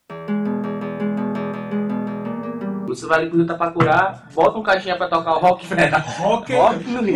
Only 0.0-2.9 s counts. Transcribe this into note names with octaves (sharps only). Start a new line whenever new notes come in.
E2
G#3
B2
E2
E2
G#3
B2
E2
E2
G#3
B2
E2
A#2
A#3
G3